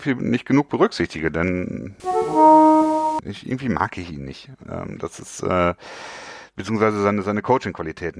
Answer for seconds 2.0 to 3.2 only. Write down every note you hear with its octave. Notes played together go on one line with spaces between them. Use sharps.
F#4
A4
D#3
D#4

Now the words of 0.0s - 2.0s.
viel, nicht genug berücksichtige, denn